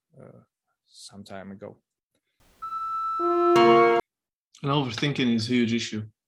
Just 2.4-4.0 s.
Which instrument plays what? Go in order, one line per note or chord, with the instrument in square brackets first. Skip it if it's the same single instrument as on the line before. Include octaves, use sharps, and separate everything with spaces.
[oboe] E6
[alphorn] F4
[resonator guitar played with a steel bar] A#3 [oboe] C#6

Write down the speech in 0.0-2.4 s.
uh, some time ago.